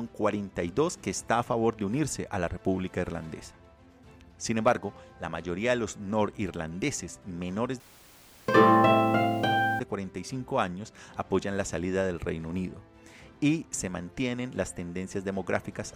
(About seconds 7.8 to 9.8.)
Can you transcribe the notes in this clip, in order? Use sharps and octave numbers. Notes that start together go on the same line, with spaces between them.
C5
A2 G3 C4 D5
E5
F5
G5